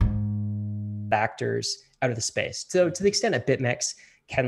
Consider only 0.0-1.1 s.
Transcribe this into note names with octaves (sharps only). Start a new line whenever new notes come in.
G#2